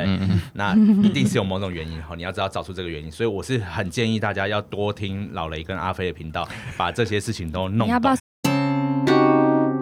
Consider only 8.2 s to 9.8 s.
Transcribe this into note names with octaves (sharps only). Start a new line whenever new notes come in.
C#3 C4 A5
D#4 F#4 G4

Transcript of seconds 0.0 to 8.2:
嗯那一定是有某种原因，好，你要知道找出这个原因。所以我是很建议大家要多听老雷跟阿飞的频道，把这些事情都弄你要不要懂。